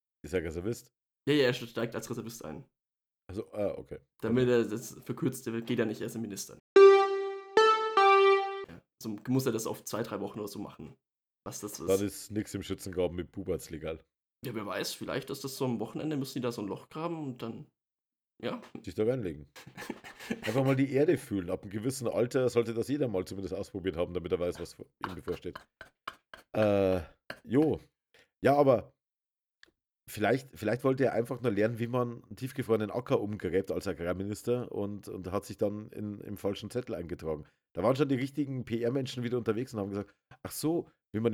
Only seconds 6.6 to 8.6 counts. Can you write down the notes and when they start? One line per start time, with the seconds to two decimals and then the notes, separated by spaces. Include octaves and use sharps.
6.76 G4
7.57 A4
7.97 G4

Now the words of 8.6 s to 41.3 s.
Ja. Also muss er das auf zwei, drei Wochen oder so machen. Was das ist. Dann ist nichts im Schützengraben mit Puberts legal. Ja, wer weiß, vielleicht ist das so am Wochenende, müssen die da so ein Loch graben und dann, ja. Sich da reinlegen. Einfach mal die Erde fühlen. Ab einem gewissen Alter sollte das jeder mal zumindest ausprobiert haben, damit er weiß, was ihm bevorsteht. Äh, jo. Ja, aber vielleicht, vielleicht wollte er einfach nur lernen, wie man einen tiefgefrorenen Acker umgräbt als Agrarminister und, und hat sich dann in, im falschen Zettel eingetragen. Da waren schon die richtigen PR-Menschen wieder unterwegs und haben gesagt, ach so, wie man